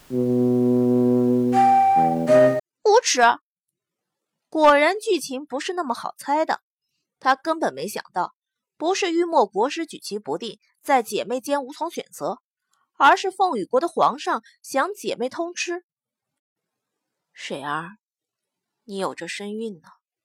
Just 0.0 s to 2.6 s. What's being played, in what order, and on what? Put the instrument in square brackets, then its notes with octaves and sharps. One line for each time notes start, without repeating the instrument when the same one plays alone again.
[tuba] B2
[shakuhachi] G5
[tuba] E2
[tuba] C3 [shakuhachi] D#5